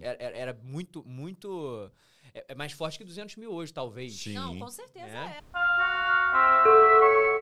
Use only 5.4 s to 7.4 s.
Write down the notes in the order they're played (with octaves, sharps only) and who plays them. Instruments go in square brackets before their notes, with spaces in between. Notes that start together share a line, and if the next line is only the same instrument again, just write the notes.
[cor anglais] F5
[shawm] F#4
[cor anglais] C4 [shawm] E5
[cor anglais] F#4 [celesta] A4
[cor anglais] C#5 [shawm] C#6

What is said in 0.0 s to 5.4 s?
era, era- muito, muito... É, é mais forte que 200 mil hoje, talvez. Sim. Não, com certeza Né?